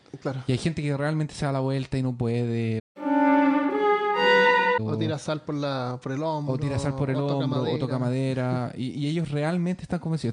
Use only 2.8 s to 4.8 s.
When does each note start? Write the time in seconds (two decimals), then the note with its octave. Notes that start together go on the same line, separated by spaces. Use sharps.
3.00 C#4 D4
3.72 G#4
4.16 B4 A#5